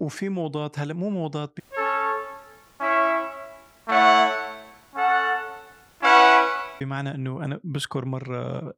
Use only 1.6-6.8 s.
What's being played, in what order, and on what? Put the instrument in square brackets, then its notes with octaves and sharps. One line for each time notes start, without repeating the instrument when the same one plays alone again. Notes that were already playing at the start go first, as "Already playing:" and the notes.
[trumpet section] C#4 A4 C#5
C#4 E4 C#5 E5
A3 E4 C#5 F#5
C#4 A4 F#5
C#4 E4 B4 F#5